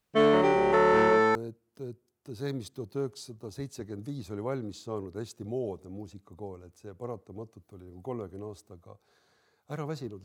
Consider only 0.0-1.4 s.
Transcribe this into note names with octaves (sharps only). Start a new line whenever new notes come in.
D3 A3
F#3
G4
D2
F#3 A4
A2
A2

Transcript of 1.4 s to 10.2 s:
et, et see, mis tuhat üheksasada seitsekümmend viis oli valmis saanud, hästi moodne muusikakool, et see paratamatult oli nagu kolmekümne aastaga ära väsinud